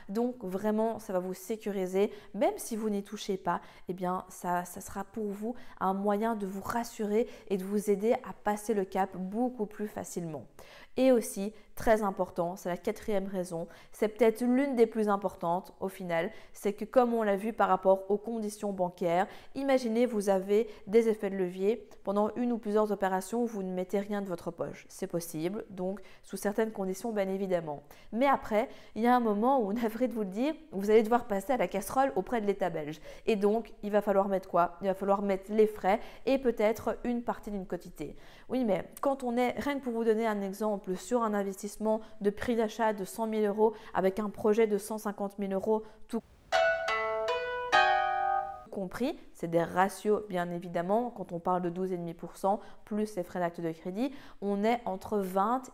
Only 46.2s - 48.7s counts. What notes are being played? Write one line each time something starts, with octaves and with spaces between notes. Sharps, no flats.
E5 F#5 F#6
A3
B4
F#4 D#5 G5 G#5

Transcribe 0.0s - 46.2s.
Donc, vraiment, ça va vous sécuriser. Même si vous n'y touchez pas, eh bien, ça, ça sera pour vous un moyen de vous rassurer et de vous aider à passer le cap beaucoup plus facilement. Et aussi, très important, c'est la quatrième raison, c'est peut-être l'une des plus importantes au final, c'est que comme on l'a vu par rapport aux conditions bancaires, imaginez vous avez des effets de levier pendant une ou plusieurs opérations vous ne mettez rien de votre poche. C'est possible, donc sous certaines conditions bien évidemment. Mais après, il y a un moment où, navré de vous le dire, vous allez devoir passer à la casserole auprès de l'État belge. Et donc, il va falloir mettre quoi? Il va falloir mettre les frais et peut-être une partie d'une quotité. Oui, mais quand on est, rien que pour vous donner un exemple, sur un investissement de prix d'achat de 100 000 euros avec un projet de 150 000 euros tout